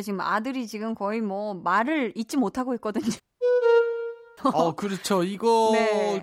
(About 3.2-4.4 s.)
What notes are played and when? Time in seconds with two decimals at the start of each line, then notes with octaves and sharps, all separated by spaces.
3.41 B4
3.60 A#4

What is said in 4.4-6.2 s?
어, 그렇죠. 이거, 네.